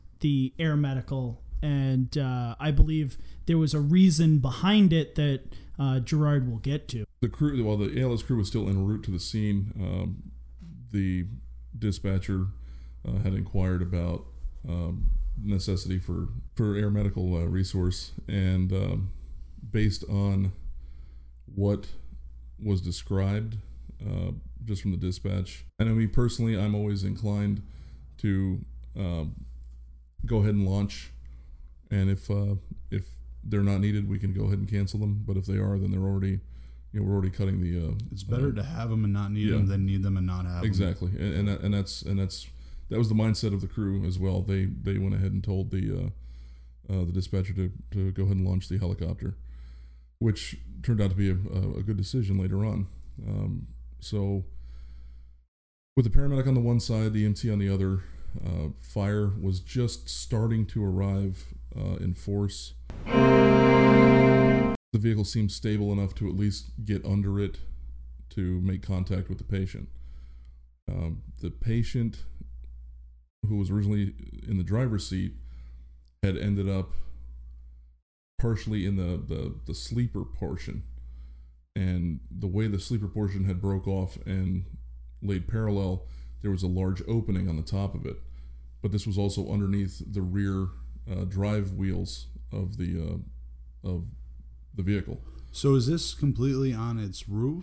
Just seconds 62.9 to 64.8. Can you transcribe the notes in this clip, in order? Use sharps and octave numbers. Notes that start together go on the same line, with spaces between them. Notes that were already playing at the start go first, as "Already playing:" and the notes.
C3 G#3 A#3 C4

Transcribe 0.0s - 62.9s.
the air medical and uh, i believe there was a reason behind it that uh, gerard will get to. The crew while the als crew was still en route to the scene um, the dispatcher uh, had inquired about um, necessity for for air medical uh, resource, and um, based on what was described uh, just from the dispatch, I know me personally, I'm always inclined to um, go ahead and launch, and if uh, if they're not needed, we can go ahead and cancel them. But if they are, then they're already you know, we're already cutting the. Uh, it's better uh, to have them and not need yeah. them than need them and not have exactly. them. Exactly, and and, that, and that's and that's that was the mindset of the crew as well. They they went ahead and told the uh, uh, the dispatcher to to go ahead and launch the helicopter, which turned out to be a, a good decision later on. Um, so, with the paramedic on the one side, the EMT on the other, uh, fire was just starting to arrive uh, in force.